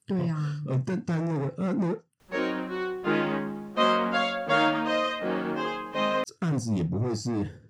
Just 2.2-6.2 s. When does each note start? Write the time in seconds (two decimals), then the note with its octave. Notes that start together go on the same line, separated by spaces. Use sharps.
2.32 F#3 C4 D#4 A#4 C#5
2.69 F#4
3.05 D#3 G#3 C#4 F4
3.77 F#3 A#3 C#4 C5 D#5
4.12 C#5 F5
4.48 D#3 A#3 D#4 C#5 F5
4.86 C5 D#5
5.21 D#3 F#3 A#3 C#4
5.57 G#4 C5
5.93 D#3 G#3 C4 C5 D#5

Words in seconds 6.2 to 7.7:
案子也不会是。